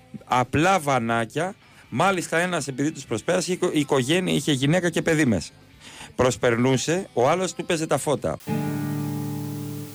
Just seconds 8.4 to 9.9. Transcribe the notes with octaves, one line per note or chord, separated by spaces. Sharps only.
A2 D3 G3 G#3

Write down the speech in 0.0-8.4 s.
Απλά βανάκια. Μάλιστα, ένας επειδή τους προσπέρασε, η οικο- η οικογένεια είχε γυναίκα και παιδί μέσα. Προσπερνούσε, ο άλλος του παίζε τα φώτα.